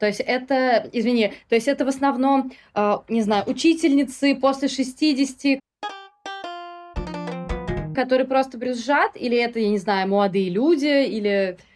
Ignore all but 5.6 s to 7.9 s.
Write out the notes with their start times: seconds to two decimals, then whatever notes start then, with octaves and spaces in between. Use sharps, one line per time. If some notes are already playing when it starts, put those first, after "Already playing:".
5.83 G#4
5.89 G4
6.26 G4
6.44 F4
6.96 F3 D4
7.07 D#4
7.14 D4
7.27 B3
7.31 C4
7.49 F3 B3
7.68 F3 G#3
7.77 D#3